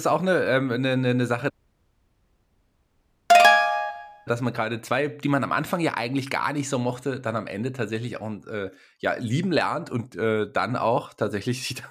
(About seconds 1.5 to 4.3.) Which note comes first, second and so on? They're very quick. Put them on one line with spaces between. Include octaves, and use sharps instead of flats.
F5 D#5 D6 G#5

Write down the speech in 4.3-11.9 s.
dass man gerade zwei, die man am Anfang ja eigentlich gar nicht so mochte, dann am Ende tatsächlich auch äh, ja lieben lernt und äh, dann auch tatsächlich sich